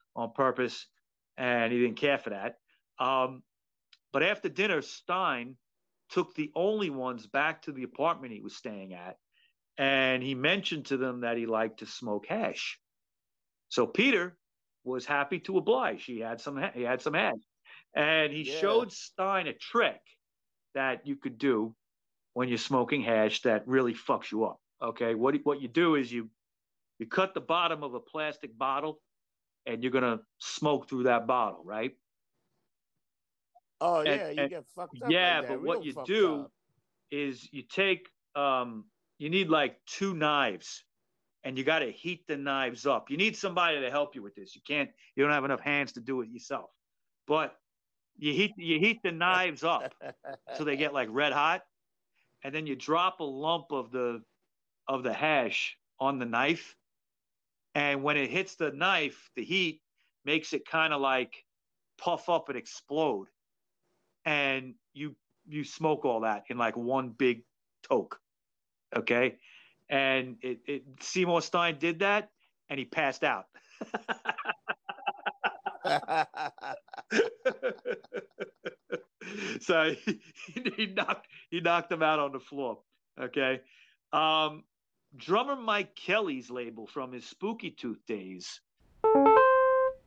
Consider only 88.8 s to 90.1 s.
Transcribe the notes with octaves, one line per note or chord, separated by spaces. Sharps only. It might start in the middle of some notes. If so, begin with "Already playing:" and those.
A4
C#4
A4
C5